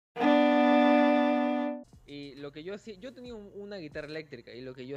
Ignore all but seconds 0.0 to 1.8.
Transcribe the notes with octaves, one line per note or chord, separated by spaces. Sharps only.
B3 D4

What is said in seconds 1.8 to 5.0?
Y lo que yo hacía, yo tenía un- una guitarra eléctrica y lo que yo